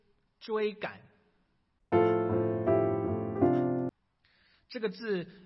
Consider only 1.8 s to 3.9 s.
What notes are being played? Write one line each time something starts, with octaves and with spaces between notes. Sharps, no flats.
A2 F3 F4 A4
A2 F3
A2 F3 E4 G4
A2 F3
G4
C3 F3 D4 F4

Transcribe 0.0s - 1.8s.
追赶。